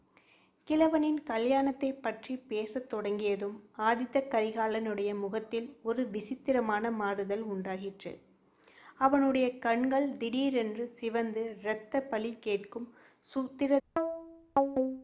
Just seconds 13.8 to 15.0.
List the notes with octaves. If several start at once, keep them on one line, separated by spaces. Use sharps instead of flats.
E4
C#4
C4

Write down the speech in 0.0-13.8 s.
கிழவனின் கல்யாணத்தை பற்றி பேசத் தொடங்கியதும் ஆதித்த கரிகாலனுடைய முகத்தில் ஒரு விசித்திரமான மாறுதல் உண்டாகிற்று. அவனுடைய கண்கள் திடீரென்று சிவந்து இரத்த பழி கேட்கும் சூத்திர